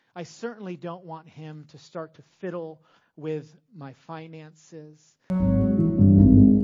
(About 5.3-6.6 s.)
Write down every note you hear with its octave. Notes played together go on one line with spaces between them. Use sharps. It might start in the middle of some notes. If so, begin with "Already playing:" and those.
Already playing: F#3
G#1
G#3
E3
G2
G#1
G#3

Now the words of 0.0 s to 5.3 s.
I certainly don't want him to start to fiddle with my finances.